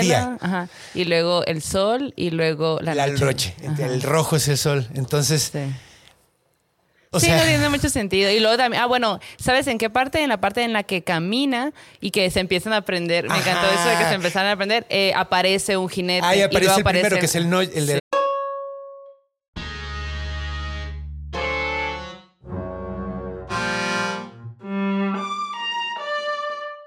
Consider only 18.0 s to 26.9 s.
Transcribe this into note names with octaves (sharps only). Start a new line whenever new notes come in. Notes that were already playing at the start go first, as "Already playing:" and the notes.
C#5
D2 G#3 D#4
F#3 D4 F4 A4 C5 G#5
C2 F#2
A#2 F3 G3
G3
D6
A#5
D5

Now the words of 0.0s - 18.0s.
día. Ajá. Y luego el sol y luego la, La noche. noche. Ajá. El rojo es el sol. Entonces, Sí. o sí, sea, no tiene mucho sentido. Y luego también, ah, bueno, ¿sabes en qué parte? En la parte en la que camina y que se empiezan a aprender. Me encantó Ajá. eso de que se empezaron a aprender. eh, aparece un jinete. ahí y aparece luego el primero, que es el, no- el de Sí.